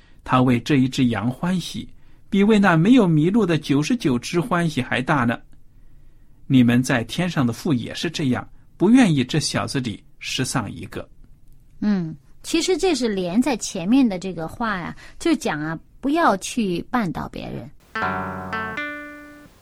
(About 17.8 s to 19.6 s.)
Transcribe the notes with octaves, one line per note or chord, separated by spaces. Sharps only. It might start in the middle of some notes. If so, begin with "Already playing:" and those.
A3
F#2 D3 F#3 G3
A3
D4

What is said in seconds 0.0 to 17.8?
他为这一只羊欢喜，比为那没有迷路的九十九只欢喜还大呢。你们在天上的父也是这样，不愿意这小子里失丧一个。嗯，其实这是连在前面的这个话呀，就讲啊，不要去绊倒别人。